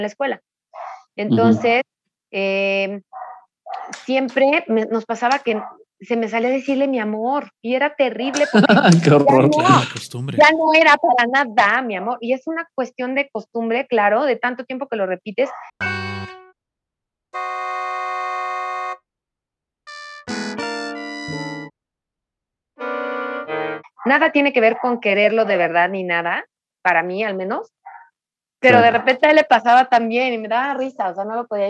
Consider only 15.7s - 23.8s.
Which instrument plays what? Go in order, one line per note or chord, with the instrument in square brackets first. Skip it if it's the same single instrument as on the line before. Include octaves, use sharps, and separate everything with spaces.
[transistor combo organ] G2 [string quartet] F#4 [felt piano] F#6 [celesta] G6 C#7 E7
[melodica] F#4 C5 D#5
[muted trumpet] D5
[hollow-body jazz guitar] G#3 B3 [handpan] A3 E4 [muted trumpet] B4
[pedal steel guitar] D4 F5 [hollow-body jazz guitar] A#4 [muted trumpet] A5
[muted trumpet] B5
[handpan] D#3 C#4 A4
[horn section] B3 C#4 D4 A#4 C5 D5
A2 D#3 A#3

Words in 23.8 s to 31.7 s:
nada tiene que ver con quererlo de verdad ni nada, para mí al menos, pero de repente le pasaba también y me daba risa, o sea, no lo podía